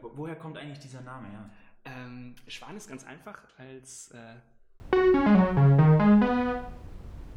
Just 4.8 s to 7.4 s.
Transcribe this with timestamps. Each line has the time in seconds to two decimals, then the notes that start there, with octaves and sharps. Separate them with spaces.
4.93 F#4
5.14 C#4
5.26 G#3
5.35 F#3
5.57 C#3
5.78 D#3
6.00 G#3
6.21 B3